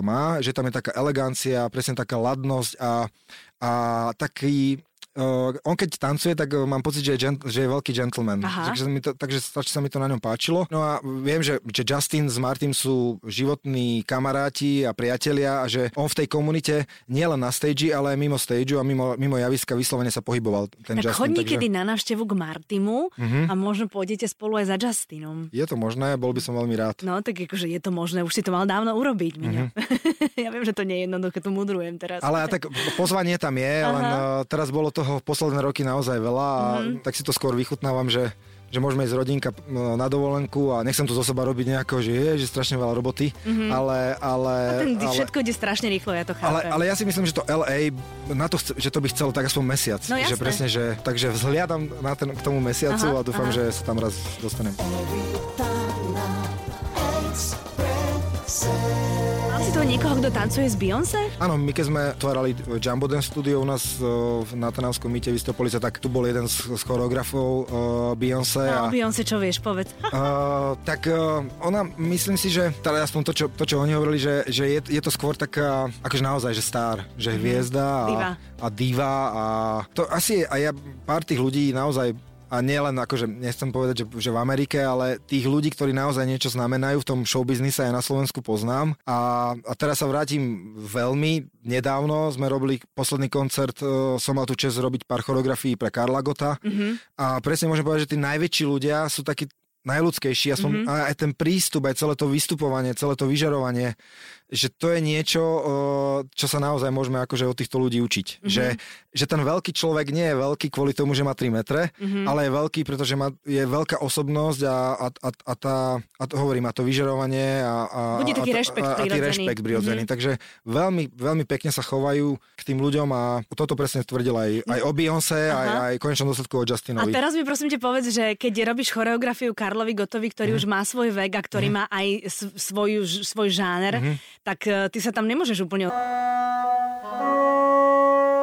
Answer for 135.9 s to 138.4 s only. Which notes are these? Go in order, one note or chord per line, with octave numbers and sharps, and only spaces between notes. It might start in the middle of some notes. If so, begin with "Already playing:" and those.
Already playing: B3
G#3
B3
C#4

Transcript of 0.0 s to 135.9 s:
má, že tam je taká elegancia, presne taká ladnosť a, a taký Uh, on keď tancuje, tak uh, mám pocit, že je, gent, že je veľký gentleman. Takže, mi to, takže sa mi to na ňom páčilo. No a viem, že, že Justin s Martin sú životní kamaráti a priatelia a že on v tej komunite nielen na stage, ale aj mimo stage a mimo, mimo javiska vyslovene sa pohyboval ten tak Justin. chodí takže... kedy na návštevu k Martimu uh-huh. a možno pôjdete spolu aj za Justinom. Je to možné, bol by som veľmi rád. No tak akože je to možné, už si to mal dávno urobiť, Uh-huh. ja viem, že to nie je jednoduché, tu mudrujem teraz. Ale tak pozvanie tam je, len uh, teraz bolo to toho posledné roky naozaj veľa a mm-hmm. tak si to skôr vychutnávam, že že môžeme ísť rodinka na dovolenku a nechcem tu zo seba robiť nejako, že je, že strašne veľa roboty, mm-hmm. ale... ale a ten ale, všetko ide strašne rýchlo, ja to chápem. Ale, ale ja si myslím, že to LA, na to, že to by chcelo tak aspoň mesiac. No že presne, že, takže vzhliadam na ten, k tomu mesiacu aha, a dúfam, aha. že sa tam raz dostanem. Niekoho, kto tancuje z Beyoncé? Áno, my keď sme otvárali Jumbo Dance studio u nás na Trnavskom mýte v Istopolice, tak tu bol jeden z, z choreografov uh, Beyoncé. No, a, Beyoncé, čo vieš, povedz. Uh, tak uh, ona, myslím si, že teda aspoň to, čo, to, čo oni hovorili, že, že je, je to skôr taká, akože naozaj, že star, že mhm. hviezda a, diva. a diva a to asi je, a ja pár tých ľudí naozaj a nielen akože, nechcem povedať, že, že v Amerike, ale tých ľudí, ktorí naozaj niečo znamenajú v tom showbiznise aj na Slovensku poznám. A, a teraz sa vrátim veľmi nedávno, sme robili posledný koncert, uh, som mal tu čas robiť pár choreografií pre Karla Gota mm-hmm. a presne môžem povedať, že tí najväčší ľudia sú takí najľudskejší, aspoň mm-hmm. aj ten prístup, aj celé to vystupovanie, celé to vyžarovanie, že to je niečo, čo sa naozaj môžeme akože od týchto ľudí učiť. Mm-hmm. Že, že ten veľký človek nie je veľký kvôli tomu, že má 3 metre, mm-hmm. ale je veľký, pretože má, je veľká osobnosť a, a, a, a, tá, a to hovorím, a to vyžarovanie a, a, Bude taký a, rešpekt a, a, a rešpekt prirodzený. Mm-hmm. Takže veľmi, veľmi pekne sa chovajú k tým ľuďom a toto presne tvrdil aj, aj o Beyoncé, aj, aj konečnom dôsledku o Justinovi. A teraz mi prosím te povedz, že keď robíš choreografiu Karlovi Gotovi, ktorý mm-hmm. už má svoj vek a ktorý mm-hmm. má aj svoju, svoj žáner, mm-hmm. tak e, ty sa tam nemôžeš úplne